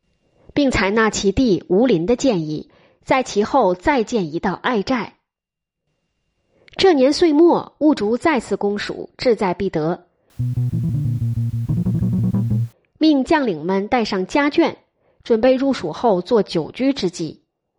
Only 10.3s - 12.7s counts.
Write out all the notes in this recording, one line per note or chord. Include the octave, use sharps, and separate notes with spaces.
B2
B2
A#2 E3
E3
A#2
D3
A#2
A#2
A#2
A#2
A#2 D#3
F3
A#2 F#3
E3
A#2 F#3
F#3
A#2
F#3
A#2 G3
A#2 G#3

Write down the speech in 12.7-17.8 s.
命将领们带上家眷，准备入蜀后做久居之计。